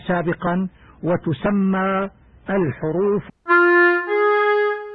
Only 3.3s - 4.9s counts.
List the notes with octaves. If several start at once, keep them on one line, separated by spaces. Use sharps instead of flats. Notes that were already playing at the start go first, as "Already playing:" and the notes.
F4
G#4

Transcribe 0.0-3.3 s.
سابقا وتسمى الحروف